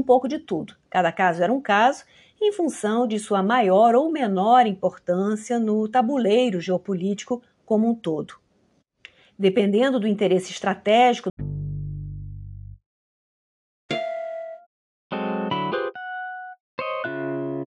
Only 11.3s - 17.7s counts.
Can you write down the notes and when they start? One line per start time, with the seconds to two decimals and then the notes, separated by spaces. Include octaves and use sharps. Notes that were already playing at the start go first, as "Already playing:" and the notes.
11.39 G1 D3
13.91 E5 F5
15.12 F#3 G#3 C4 A4
15.51 D3 F#3 E4 B5
15.72 F4 G4 G#4 B4 C5
15.95 F#5
16.79 C5 C#5 D#5
17.04 C#3 G3 F4 E5 F#6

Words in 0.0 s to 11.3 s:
pouco de tudo. Cada caso era um caso, em função de sua maior ou menor importância no tabuleiro geopolítico como um todo. Dependendo do interesse estratégico